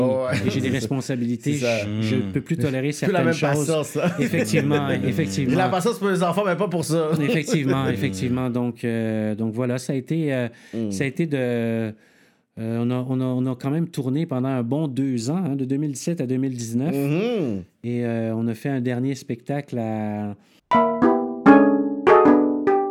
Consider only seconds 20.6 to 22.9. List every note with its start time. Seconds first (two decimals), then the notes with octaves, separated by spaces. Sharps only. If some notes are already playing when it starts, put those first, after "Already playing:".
20.71 A#3 E5 B5
21.02 B3 E4 G4
21.46 G#3 C#4 D4 G#4 A4 G#5
22.07 F#4 G#4 A4 D#5
22.25 B3 D4
22.67 G4